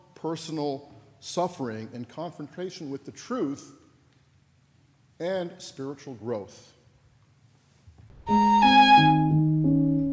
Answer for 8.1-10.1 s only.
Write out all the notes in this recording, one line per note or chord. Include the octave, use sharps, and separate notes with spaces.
G#3 A#5
C4 G#5
D#3
D#3
C#4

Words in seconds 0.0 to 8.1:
personal suffering, and confrontation with the truth, and spiritual growth.